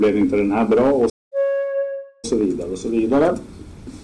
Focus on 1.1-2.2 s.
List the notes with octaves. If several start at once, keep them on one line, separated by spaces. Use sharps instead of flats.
C#5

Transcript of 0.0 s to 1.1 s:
blev inte den här bra och